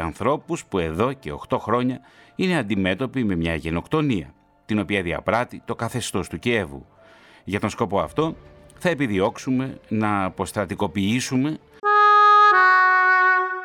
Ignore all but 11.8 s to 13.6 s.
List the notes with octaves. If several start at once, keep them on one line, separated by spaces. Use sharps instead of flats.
G#4
F#4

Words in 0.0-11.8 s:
ανθρώπους που εδώ και 8 χρόνια είναι αντιμέτωποι με μια γενοκτονία, την οποία διαπράττει το καθεστώς του Κιέβου. Για τον σκοπό αυτό θα επιδιώξουμε να αποστρατικοποιήσουμε